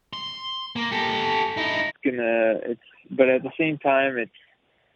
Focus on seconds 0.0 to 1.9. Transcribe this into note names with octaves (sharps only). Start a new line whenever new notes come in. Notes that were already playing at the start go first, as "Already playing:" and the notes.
C6
A#3
G4 A4
D#4 E4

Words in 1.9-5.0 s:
gonna it's but at the same time it's